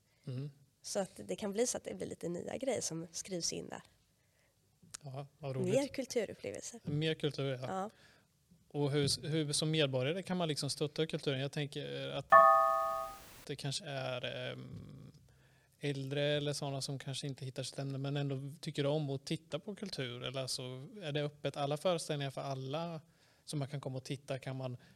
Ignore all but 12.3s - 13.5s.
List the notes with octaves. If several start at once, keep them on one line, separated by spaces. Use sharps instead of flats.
E5 G5 C#6 D#6 A6